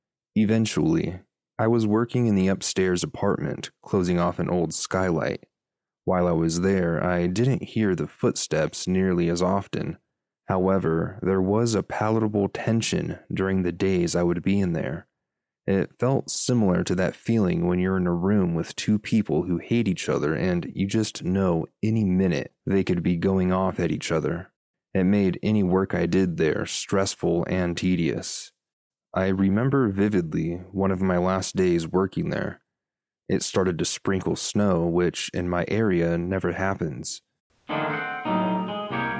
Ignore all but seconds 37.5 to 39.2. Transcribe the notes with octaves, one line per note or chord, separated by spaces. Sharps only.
D3 D#3 F3 G#3 A3 D4
C4 F#5
A2 F#3 G3 C4 D#4
G#3
C2 G3 A#3 G4 C#5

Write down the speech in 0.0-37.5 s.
Eventually, I was working in the upstairs apartment, closing off an old skylight. While I was there, I didn't hear the footsteps nearly as often. However, there was a palatable tension during the days I would be in there. It felt similar to that feeling when you're in a room with two people who hate each other and you just know any minute they could be going off at each other. It made any work I did there stressful and tedious. I remember vividly one of my last days working there. It started to sprinkle snow, which in my area never happens.